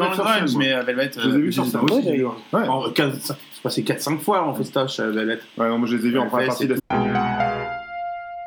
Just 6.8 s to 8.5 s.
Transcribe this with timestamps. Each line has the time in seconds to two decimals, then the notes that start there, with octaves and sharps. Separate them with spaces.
6.90 C2 B2 G#3 G5
7.15 F#5
7.40 F5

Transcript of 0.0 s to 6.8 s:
Revolver sur grunge, mais euh, Velvet, Je les ai vus sur les scène. aussi. Ouais, d'ailleurs. Ouais. En 15 C'est passé 4-5 fois en festoche, euh, Velvet. Ouais, non, moi je les ai vus en Ouais, première partie de la.